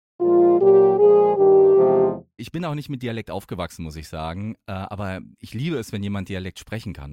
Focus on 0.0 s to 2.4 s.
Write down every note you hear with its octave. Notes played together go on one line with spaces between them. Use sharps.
A#2 F3 G#3 F4
A#2 F#3 G4
A#2 F3 G#3 G#4
G2 D#3 G3 G4
E2 C3 F3 G#3